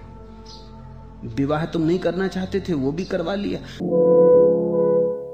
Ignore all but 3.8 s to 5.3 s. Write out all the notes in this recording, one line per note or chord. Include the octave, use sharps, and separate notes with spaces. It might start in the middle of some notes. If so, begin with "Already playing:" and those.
Already playing: G#1 F#2 D3 F3 A3
B4
C#2 C#3 F3 G#3
B4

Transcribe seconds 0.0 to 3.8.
विवाह तुम नहीं करना चाहते थे, वो भी करवा लिया।